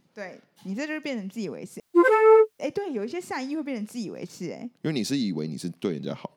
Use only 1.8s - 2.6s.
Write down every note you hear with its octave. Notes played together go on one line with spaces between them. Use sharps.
F4
C5
A4